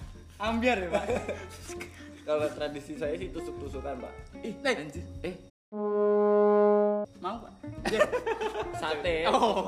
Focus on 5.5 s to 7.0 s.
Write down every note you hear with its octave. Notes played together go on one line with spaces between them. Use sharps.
G#3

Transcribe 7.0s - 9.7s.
Mau pak? Sate, Oh.